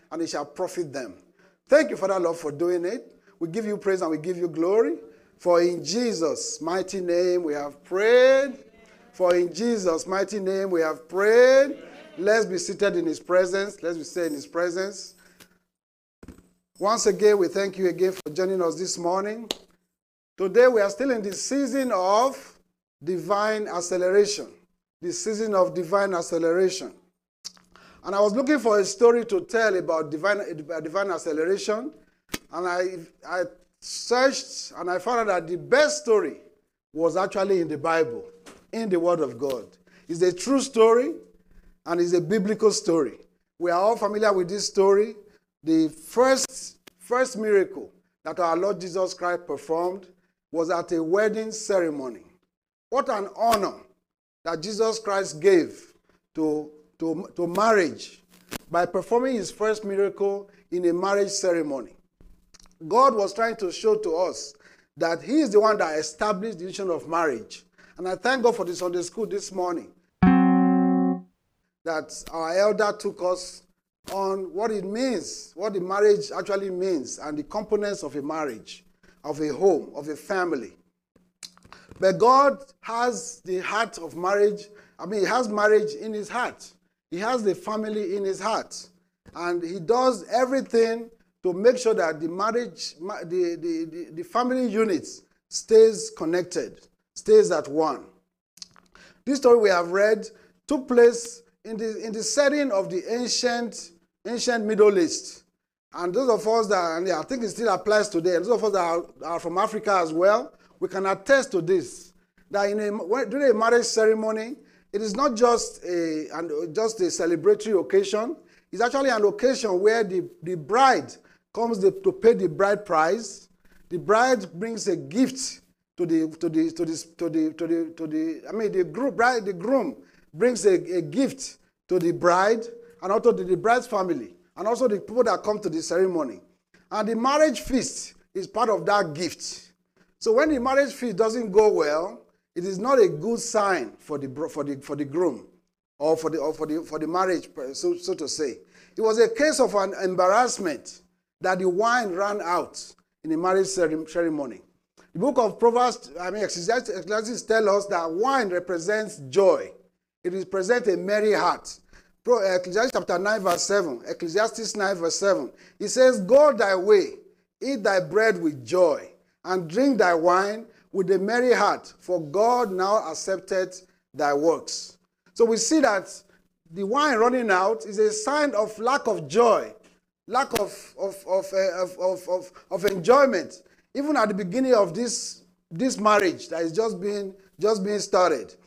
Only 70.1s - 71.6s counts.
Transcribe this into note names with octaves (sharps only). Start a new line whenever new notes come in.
F#3 C4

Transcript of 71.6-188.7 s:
that our elder took us on what it means, what the marriage actually means, and the components of a marriage, of a home, of a family. But God has the heart of marriage. I mean, He has marriage in His heart. He has the family in his heart. And he does everything to make sure that the marriage, the, the, the, the family units stays connected, stays at one. This story we have read took place in the, in the setting of the ancient, ancient Middle East. And those of us that, and I think it still applies today, those of us that are, are from Africa as well, we can attest to this. That in a, during a marriage ceremony, it is not just a, an, just a celebratory occasion. It's actually an occasion where the, the bride comes to pay the bride price. the bride brings a gift to the to the to the to the to the, to the I mean the groom bride the groom brings a, a gift to the bride and also to the bride's family and also the people that come to the ceremony. And the marriage feast is part of that gift. So when the marriage feast doesn't go well, it is not a good sign for the for the for the groom or for the or for the for the marriage so, so to say. It was a case of an embarrassment that the wine ran out in the marriage ceremony. The book of Proverbs, I mean, Ecclesiastes tell us that wine represents joy. It represents a merry heart. Ecclesiastes chapter 9, verse 7. Ecclesiastes 9, verse 7. It says, Go thy way, eat thy bread with joy, and drink thy wine with a merry heart, for God now accepted thy works. So we see that the wine running out is a sign of lack of joy, lack of, of, of, uh, of, of, of, of enjoyment even at the beginning of this, this marriage that is just being, just being started.